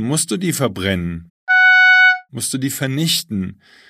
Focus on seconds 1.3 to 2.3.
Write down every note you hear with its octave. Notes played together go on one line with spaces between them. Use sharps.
F#5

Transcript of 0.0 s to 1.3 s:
Musst du die verbrennen?